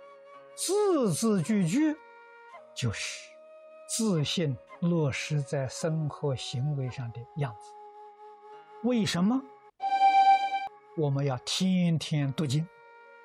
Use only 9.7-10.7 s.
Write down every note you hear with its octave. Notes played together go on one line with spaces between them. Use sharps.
G5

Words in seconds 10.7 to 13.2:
我们要天天读经？